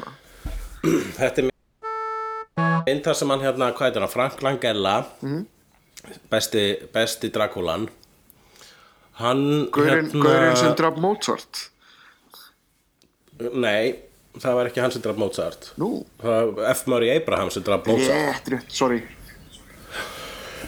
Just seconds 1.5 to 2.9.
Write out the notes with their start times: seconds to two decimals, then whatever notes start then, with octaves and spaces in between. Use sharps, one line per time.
1.83 A4
2.57 E3 C#5 G#5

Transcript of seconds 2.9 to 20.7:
mynd þar sem hann hérna, hvað heitir hann, Frank Langella. Besti, besti Drakulan hann Gaurinn hérna... sem draf Mozart. Nei, það var ekki hann sem draf Mozart. Nú, F. Murray Abraham sem draf Mozart. Rétt, rétt, sorry.